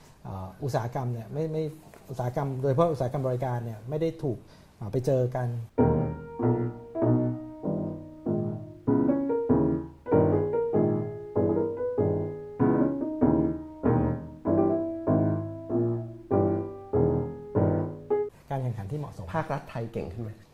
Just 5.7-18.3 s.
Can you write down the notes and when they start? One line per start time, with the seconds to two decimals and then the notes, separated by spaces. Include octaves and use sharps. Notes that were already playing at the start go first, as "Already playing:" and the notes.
5.78 E1 D#2 D#3 A#4
6.39 B1 A#2
6.95 E4
7.02 B1 B2 D#4
7.63 G1 G2 D#3
8.26 A#1 G#2 D#3
8.87 C#2 C#3 E3 B3
9.08 C#4
9.29 A#4
9.49 D#2 C#3 E3
10.06 B4
10.11 G1 G2 D#3 A#4
10.32 G#4
10.53 A#4
10.73 A#1 G#2 D#3 G#4
11.36 G1 G2 E3 G#4
11.49 G#4
11.56 A#4
11.77 B4
11.98 G1 G2 D#3 G#4
12.59 C#2 C#3 E3 B3
12.75 D#4
12.80 C#4
13.01 D#4
13.21 D#2 C#3 E3 D#4
13.83 E1 D#2 D#3
14.45 G1 G2 E3 E4
14.57 G4
14.69 E4
15.07 G#1 G#2 D#3 E4
15.70 A#1 A#2
16.31 G1 G2 E3 G4
16.93 E1 E2 D#3 G#4
17.55 G1 G2 D#3
18.10 G#4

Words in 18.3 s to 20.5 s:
การแข่งขันที่เหมาะสม ภาครัฐไทยเก่งขึ้นไหม